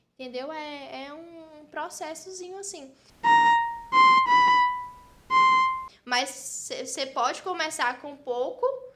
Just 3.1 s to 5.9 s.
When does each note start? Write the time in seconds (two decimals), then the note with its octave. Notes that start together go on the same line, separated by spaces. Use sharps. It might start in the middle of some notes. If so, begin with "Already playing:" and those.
3.25 A#5
3.94 C6
4.28 B5
5.32 C6